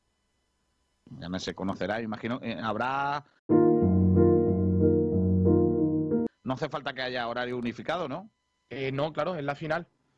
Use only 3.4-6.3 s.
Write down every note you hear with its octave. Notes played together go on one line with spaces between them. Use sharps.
D#3 A#3 F4 A#4
F#2
D#3 A#3 F4 A#4
F#2
D#3 A#3 F4 A#4
F#2
D#3 A#3 F4 A#4
D#3
A#3